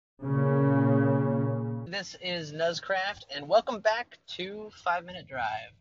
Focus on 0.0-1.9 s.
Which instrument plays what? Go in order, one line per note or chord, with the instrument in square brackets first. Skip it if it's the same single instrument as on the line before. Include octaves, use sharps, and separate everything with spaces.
[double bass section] A#2 C#3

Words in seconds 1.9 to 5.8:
This is Nuzcraft, and welcome back to Five Minute Drive.